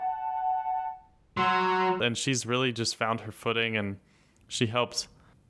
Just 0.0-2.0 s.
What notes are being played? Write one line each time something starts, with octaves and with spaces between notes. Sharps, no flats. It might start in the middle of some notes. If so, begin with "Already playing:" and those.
Already playing: F#5 A5
F#3 C6 E6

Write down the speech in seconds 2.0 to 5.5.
And she's really just found her footing and she helped